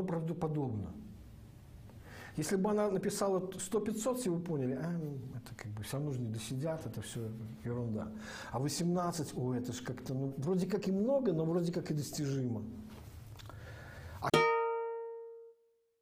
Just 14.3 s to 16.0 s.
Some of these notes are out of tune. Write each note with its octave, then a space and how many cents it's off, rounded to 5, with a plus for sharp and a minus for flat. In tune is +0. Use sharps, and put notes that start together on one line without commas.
A#4 -20 D#5 +0